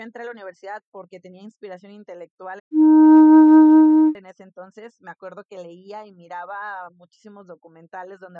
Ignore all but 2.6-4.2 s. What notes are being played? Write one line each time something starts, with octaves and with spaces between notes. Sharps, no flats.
D#4